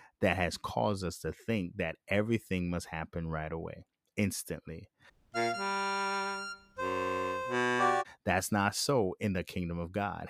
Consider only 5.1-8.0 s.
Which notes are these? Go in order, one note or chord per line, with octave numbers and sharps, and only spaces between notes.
A#2 F5 F6
G3 F6
F#2 C5
B2
F#4 G4 D5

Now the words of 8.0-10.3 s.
That's not so in the kingdom of God.